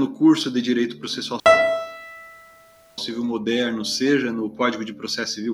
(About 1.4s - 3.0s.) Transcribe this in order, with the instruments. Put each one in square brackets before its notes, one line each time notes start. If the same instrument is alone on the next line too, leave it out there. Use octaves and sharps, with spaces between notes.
[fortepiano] E5